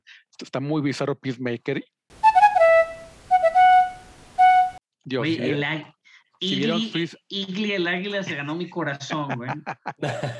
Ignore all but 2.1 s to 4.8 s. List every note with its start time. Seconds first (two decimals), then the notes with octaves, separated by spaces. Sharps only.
2.23 A5
2.35 F#5
2.41 G#5
2.55 F#5
2.59 E5
3.31 F#5
3.43 E5
3.55 F#5
4.38 F#5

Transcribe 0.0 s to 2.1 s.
está muy bizarro Peacemaker.